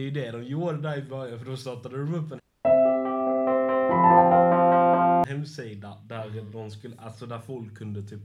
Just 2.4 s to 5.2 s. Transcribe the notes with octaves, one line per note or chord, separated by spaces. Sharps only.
C4 E5
G4
G4
C4
C4
C4
F3 B5
A5
F3
G5
C4 F5
F3
F3
F3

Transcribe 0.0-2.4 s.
ju det de gjorde där i början, för då startade de upp en